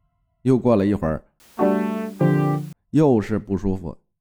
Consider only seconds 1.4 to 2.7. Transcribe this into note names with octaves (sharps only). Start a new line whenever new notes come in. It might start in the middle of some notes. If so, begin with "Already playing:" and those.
G3 A3 D4 F#4
A#2 D3 F3 C4 G4